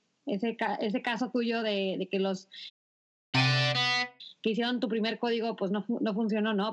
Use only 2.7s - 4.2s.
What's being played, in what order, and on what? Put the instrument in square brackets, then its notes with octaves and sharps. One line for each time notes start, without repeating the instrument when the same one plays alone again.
[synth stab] C3 D#7 [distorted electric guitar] D5 F#5
[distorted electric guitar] B3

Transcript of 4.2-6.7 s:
que hicieron tu primer código pues no, no funcionó, ¿no?